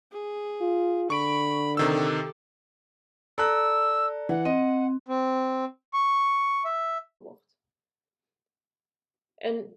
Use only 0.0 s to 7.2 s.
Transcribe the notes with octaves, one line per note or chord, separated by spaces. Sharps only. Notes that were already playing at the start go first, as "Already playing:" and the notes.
G#4
F4
D3 B5 C#6 D7
C3 D#3 G4 A4 E6
A4 D5 A#5 E6 F#6
E3 F#5
C4 D#5
C4
C#6
E5